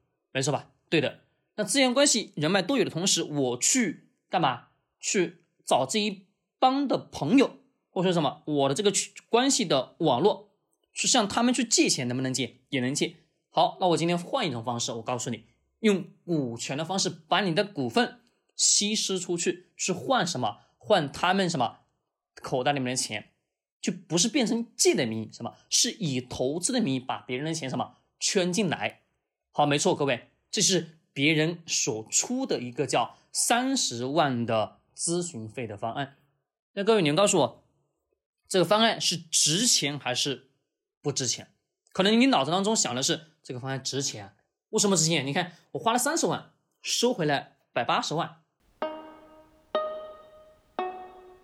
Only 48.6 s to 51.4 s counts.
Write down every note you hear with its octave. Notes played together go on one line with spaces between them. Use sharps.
D#4
D#5
F#4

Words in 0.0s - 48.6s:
没错吧？对的。那资源、关系、人脉都有的同时，我去干嘛？去找这一帮的朋友，或者说什么？我的这个关系的网络，去向他们去借钱，能不能借？也能借。好，那我今天换一种方式，我告诉你，用股权的方式把你的股份稀释出去，去换什么？换他们什么口袋里面的钱？就不是变成借的名义，什么是以投资的名义把别人的钱什么圈进来。好，没错，各位，这是别人所出的一个叫三十万的咨询费的方案。那各位，你们告诉我，这个方案是值钱还是不值钱？可能你脑子当中想的是这个方案值钱，为什么值钱？你看我花了三十万，收回来百八十万，